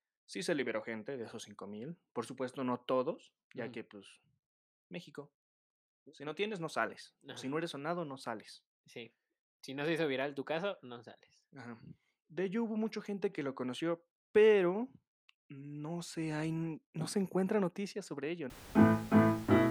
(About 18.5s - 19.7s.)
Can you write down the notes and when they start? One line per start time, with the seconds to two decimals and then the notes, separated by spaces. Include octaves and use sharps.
18.75 A2 E3 A3
19.12 A2 E3 A3 E4
19.48 B2 A3 E4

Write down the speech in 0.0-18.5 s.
sí se liberó gente de esos 5000. Por supuesto, no todos, ya que, pues, México. Si no tienes, no sales. Si no eres sonado, no sales. Sí. Si no se hizo viral tu caso, no sales. Ajá. De ello hubo mucha gente que lo conoció, pero no se, hay, no se encuentra noticias sobre ello.